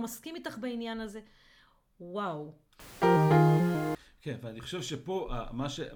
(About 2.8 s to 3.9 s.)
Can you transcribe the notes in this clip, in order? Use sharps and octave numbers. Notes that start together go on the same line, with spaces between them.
F3 G4 A#4
D#3
D#3 F4 G#4
F3
D#3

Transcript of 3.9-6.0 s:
כן, ואני חושב שפה מה ש...